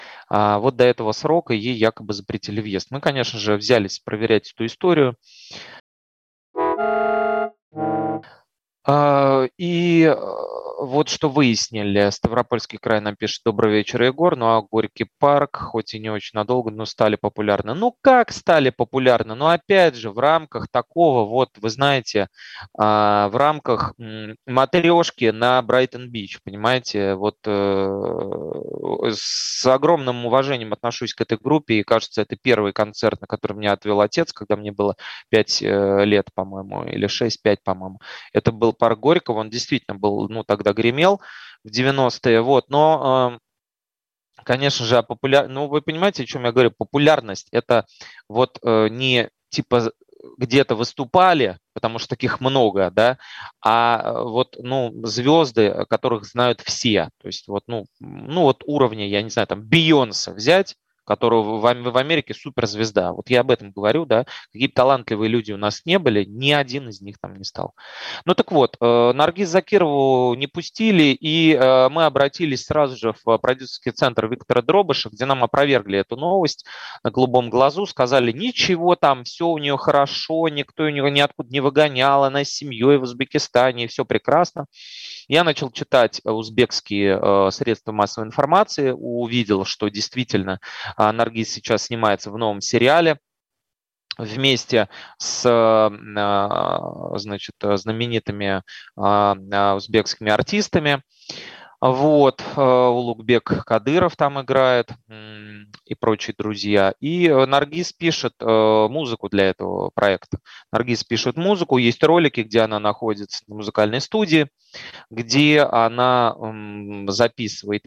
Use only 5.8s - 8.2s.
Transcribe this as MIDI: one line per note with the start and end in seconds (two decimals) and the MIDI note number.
6.57 6.72 64
6.57 6.72 66
6.57 6.72 68
6.57 6.72 71
6.78 7.44 57
6.78 7.44 68
6.78 7.44 77
7.74 8.15 45
7.74 8.15 51